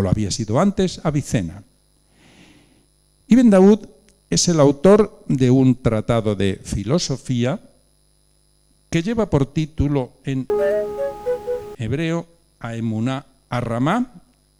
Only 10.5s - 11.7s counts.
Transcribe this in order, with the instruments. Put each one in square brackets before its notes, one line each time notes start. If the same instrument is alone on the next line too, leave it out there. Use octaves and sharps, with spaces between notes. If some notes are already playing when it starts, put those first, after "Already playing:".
Already playing: [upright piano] G#4
[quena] D5
D#5
C#5
B4
B4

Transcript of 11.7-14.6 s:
hebreo a Emuná Arramá,